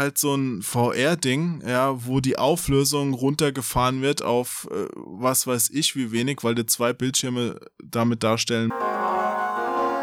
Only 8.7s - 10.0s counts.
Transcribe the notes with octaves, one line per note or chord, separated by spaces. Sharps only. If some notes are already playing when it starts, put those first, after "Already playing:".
Already playing: A#3 C4
G#3 F#4
F#3
F#4
G#3
F#5
F#5
A#3 F4
C4
A#3 C#4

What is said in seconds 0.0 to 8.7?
halt so ein VR-Ding, ja, wo die Auflösung runtergefahren wird auf äh, was weiß ich wie wenig, weil du zwei Bildschirme damit darstellen